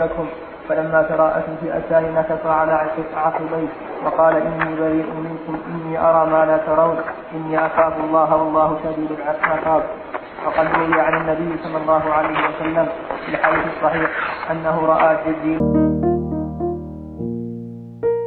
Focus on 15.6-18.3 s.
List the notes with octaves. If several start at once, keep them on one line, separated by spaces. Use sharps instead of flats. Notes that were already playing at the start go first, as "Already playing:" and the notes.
Already playing: D#2 D#3 G3 A#3
D#4
F4
D#4
F4
A#2 F3 A#3
A#4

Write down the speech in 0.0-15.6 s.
لكم. فلما تراءت فئتان نكص على عقبيه. وقال إني بريء منكم. إني أرى ما لا ترون. إني أخاف الله والله شديد العقاب. وقد روي عن النبي صلى الله عليه وسلم في الحديث الصحيح أنه رأى جبريل